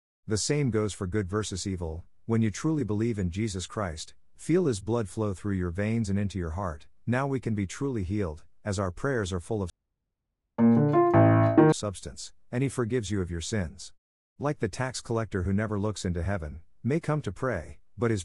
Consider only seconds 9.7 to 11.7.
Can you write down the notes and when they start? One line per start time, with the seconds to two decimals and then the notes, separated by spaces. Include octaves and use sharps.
10.58 A#2
10.77 D3
10.93 F4
11.14 A1
11.58 D#3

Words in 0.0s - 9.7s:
The same goes for good versus evil. When you truly believe in Jesus Christ, feel his blood flow through your veins and into your heart, now we can be truly healed, as our prayers are full of